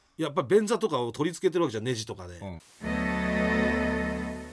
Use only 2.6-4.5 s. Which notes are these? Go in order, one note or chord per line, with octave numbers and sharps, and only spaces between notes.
D2 F#3 A3 B3 A4 D#5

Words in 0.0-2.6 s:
やっぱ便座とかを取り付けてるわけじゃんネジとかで,、うん。